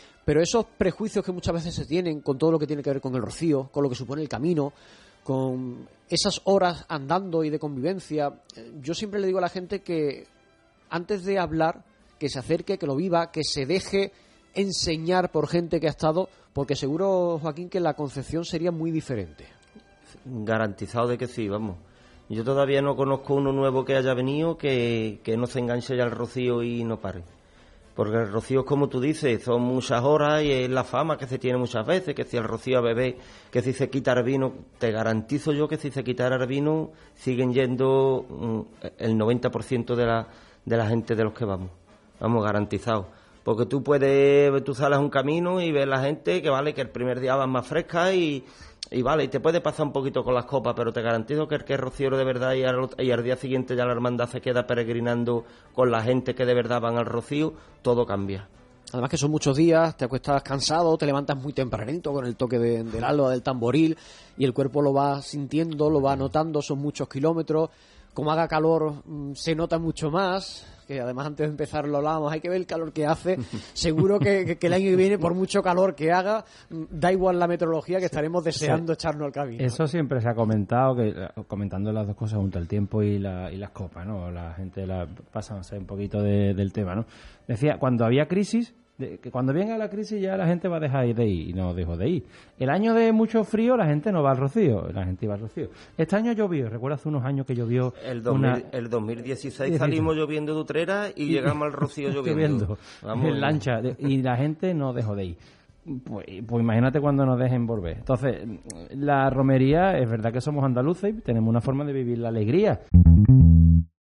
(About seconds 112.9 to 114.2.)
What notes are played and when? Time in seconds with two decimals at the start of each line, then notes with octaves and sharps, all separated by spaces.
112.94 F2
113.05 E2
113.17 G#2
113.29 C3
113.40 E2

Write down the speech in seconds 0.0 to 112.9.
Pero esos prejuicios que muchas veces se tienen con todo lo que tiene que ver con el rocío, con lo que supone el camino, con esas horas andando y de convivencia, eh, yo siempre le digo a la gente que antes de hablar, que se acerque, que lo viva, que se deje enseñar por gente que ha estado, porque seguro, Joaquín, que la concepción sería muy diferente. Garantizado de que sí, vamos. Yo todavía no conozco uno nuevo que haya venido que, que no se enganche ya al rocío y no pare. Porque el rocío, como tú dices, son muchas horas y es la fama que se tiene muchas veces, que si el rocío a bebé, que si se quita el vino, te garantizo yo que si se quitara el vino, siguen yendo mm, el 90% de la, de la gente de los que vamos. Vamos, garantizado. Porque tú puedes, tú sales un camino y ves la gente que vale que el primer día van más fresca y, y vale, y te puede pasar un poquito con las copas, pero te garantizo que el que es rociero de verdad y al, día siguiente ya la hermandad se queda peregrinando con la gente que de verdad van al rocío, todo cambia. Además que son muchos días, te acuestas cansado, te levantas muy tempranito con el toque del alba, del tamboril, y el cuerpo lo va sintiendo, lo va notando, son muchos kilómetros, como haga calor mm, se nota mucho más, que además antes de empezar lo hablábamos, hay que ver el calor que hace, seguro que, el año que viene, por mucho calor que haga, mm, da igual la meteorología que estaremos deseando echarnos al camino. Eso siempre se ha comentado, que comentando las dos cosas junto al tiempo y, la, y las copas, ¿no? La gente la pasa un poquito del tema, ¿no? Decía, cuando había crisis, que cuando venga la crisis ya la gente va a dejar de ir y no dejó de ir. El año de mucho frío la gente no va al rocío, la gente iba al rocío. Este año llovió, recuerda hace unos años que llovió. El, el 2016 salimos lloviendo de Utrera y, llegamos al rocío lloviendo. Vamos, en lancha y la gente no dejó de ir. Pues, pues, imagínate cuando nos dejen volver. Entonces, la romería, es verdad que somos andaluces y tenemos una forma de vivir la alegría.